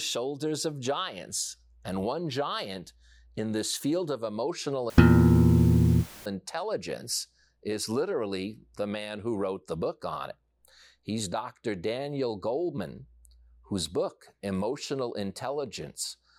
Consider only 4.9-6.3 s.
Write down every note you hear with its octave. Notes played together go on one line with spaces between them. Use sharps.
E2 A#2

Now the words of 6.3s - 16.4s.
intelligence is literally the man who wrote the book on it. He's Dr. Daniel Goleman, whose book, Emotional Intelligence,